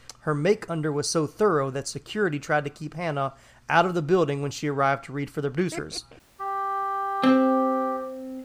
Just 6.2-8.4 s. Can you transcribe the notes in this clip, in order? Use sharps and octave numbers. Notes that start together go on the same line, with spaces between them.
G4
C4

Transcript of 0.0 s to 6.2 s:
Her make under was so thorough that security tried to keep Hannah out of the building when she arrived to read for the producers.